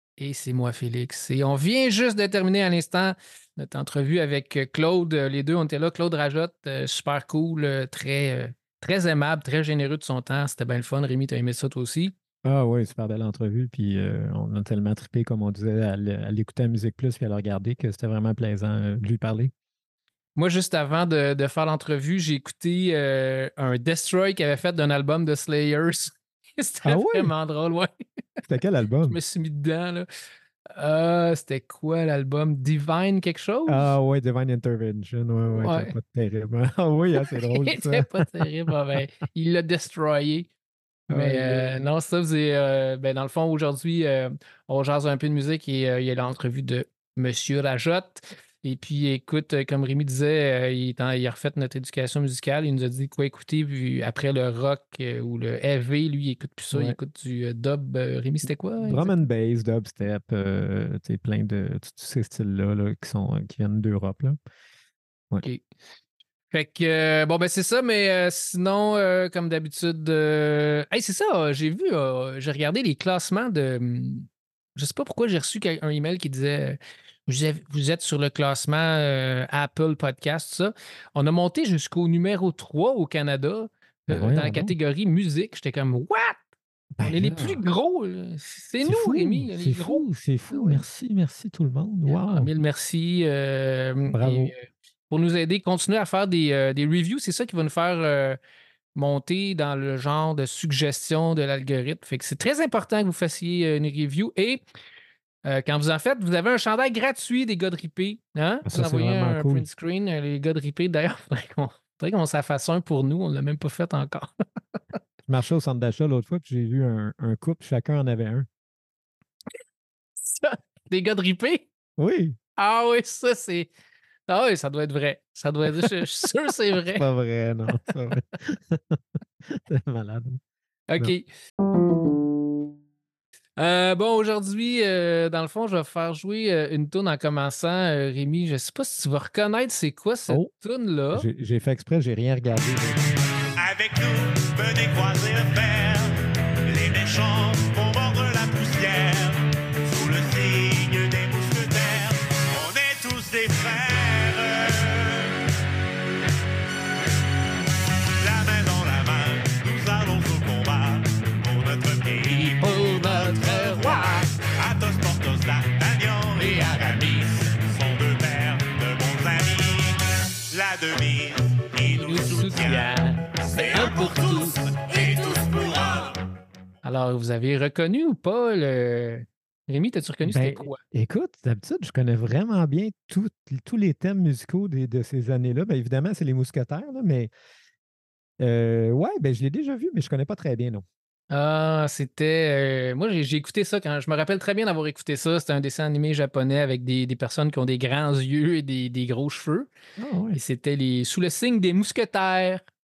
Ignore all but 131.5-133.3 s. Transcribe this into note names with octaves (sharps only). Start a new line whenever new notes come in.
G3
F3
E3
D3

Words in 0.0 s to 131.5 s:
Et c'est moi, Félix. Et on vient juste de terminer à l'instant notre entrevue avec Claude. Les deux, on était là. Claude Rajotte, euh, super cool, euh, très, très aimable, très généreux de son temps. C'était bien le fun. Rémi, t'as aimé ça toi aussi? Ah oui, super belle entrevue. Puis on a tellement trippé, comme on disait, à l'écouter à Musique Plus puis à le regarder que c'était vraiment plaisant de lui parler. Moi, juste avant de, faire l'entrevue, j'ai écouté euh, un Destroy qu'il avait fait d'un album de Slayers. C'était ah vraiment drôle, ouais. C'était quel album? Je me suis mis dedans, là. Euh, c'était quoi l'album? Divine quelque chose? Ah ouais, Divine Intervention. Ouais, ouais, ouais. pas terrible. Ah oui, hein, c'est drôle. c'était pas terrible. Ah ben, il l'a destroyé. Mais euh, non, ça faisait. ben, dans le fond, aujourd'hui, on jase un peu de musique et il y a l'entrevue de Monsieur Rajotte. Et puis, écoute, euh, comme Rémi disait, euh, il, a refait notre éducation musicale. Il nous a dit quoi écouter. Puis après le rock euh, ou le heavy, lui, il écoute plus ça. Il écoute du dub. Rémi, c'était quoi? Drum and bass, dubstep, sais, plein de tous ces styles-là qui, sont, qui viennent d'Europe. OK. Fait que, bon, ben c'est ça, mais sinon, comme d'habitude, hey, c'est ça, j'ai vu, j'ai regardé les classements de. Je sais pas pourquoi j'ai reçu un email qui disait vous êtes sur le classement euh, Apple Podcast, ça. On a monté jusqu'au numéro 3 au Canada euh, ben dans la catégorie musique. J'étais comme, what? Ben on est les plus gros. C'est nous, Rémi. C'est fou, c'est fou. Merci, merci tout le monde. Wow. Mille merci. Euh, Bravo. pour nous aider, continuer à faire des, des reviews. C'est ça qui va nous faire monter dans le genre de suggestion de l'algorithme. Fait que c'est très important que vous fassiez une review. Et euh, quand vous en faites, vous avez un chandail gratuit des gars de Ripé. Hein? Ah, vous envoyez un print screen, euh, les gars de Ripé. D'ailleurs, il faudrait qu'on s'en fasse un pour nous. On ne l'a même pas fait encore. Je marchais au centre d'achat l'autre fois, puis j'ai vu un, couple, chacun en avait un. Ça, des gars de Ripé? Oui. Ah oui, ça, c'est. Ah oui, ça doit être vrai. Ça doit être. Je, suis sûr que c'est vrai. c'est pas vrai, non. C'est malade. OK.